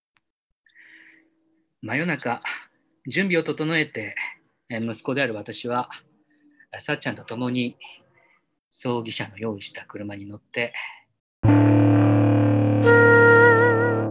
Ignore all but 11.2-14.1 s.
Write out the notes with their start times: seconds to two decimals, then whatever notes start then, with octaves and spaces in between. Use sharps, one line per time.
11.44 A2 D4
12.84 A#4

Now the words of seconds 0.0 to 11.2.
真夜中、準備を整えて、息子である私は、さっちゃんと共に葬儀車の用意した車に乗って、